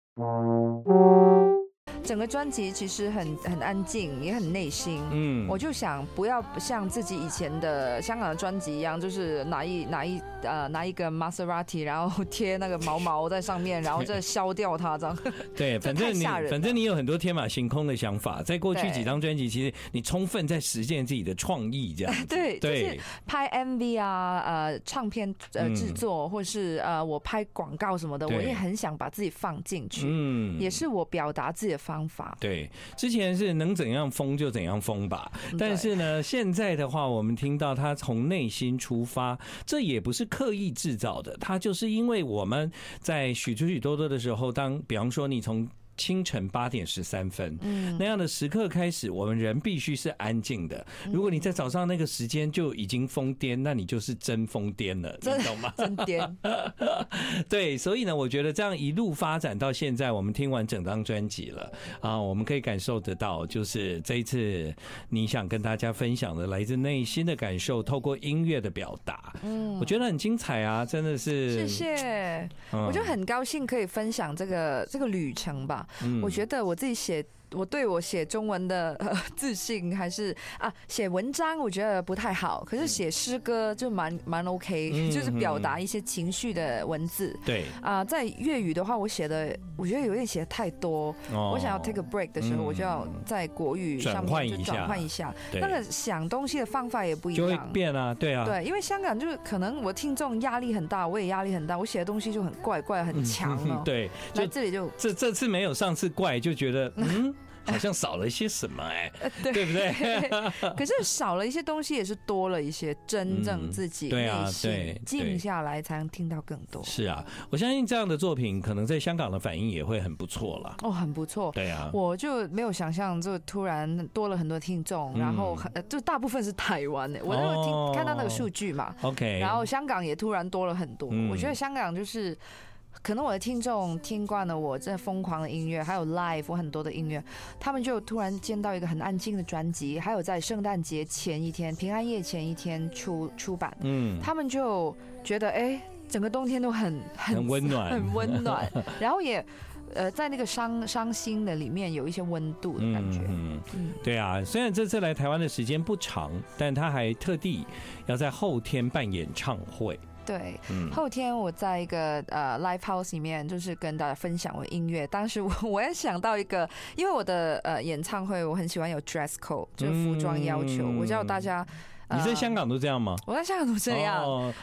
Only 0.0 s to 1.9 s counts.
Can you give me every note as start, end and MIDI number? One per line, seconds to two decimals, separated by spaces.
0.19 0.79 46
0.88 1.47 54
0.88 1.61 67